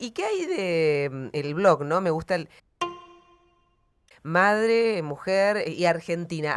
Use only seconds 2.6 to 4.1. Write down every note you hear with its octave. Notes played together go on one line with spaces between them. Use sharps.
F4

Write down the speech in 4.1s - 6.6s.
madre, mujer y argentina.